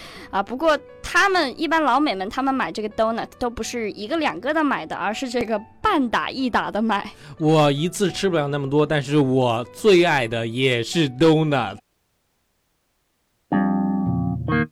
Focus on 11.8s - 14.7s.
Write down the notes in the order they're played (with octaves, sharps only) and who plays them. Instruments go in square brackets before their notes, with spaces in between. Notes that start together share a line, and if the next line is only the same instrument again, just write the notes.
[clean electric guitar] F2 [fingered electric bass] F3 G3 D4
[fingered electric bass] E2 A#2 C#3
[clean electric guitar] D#3 A#3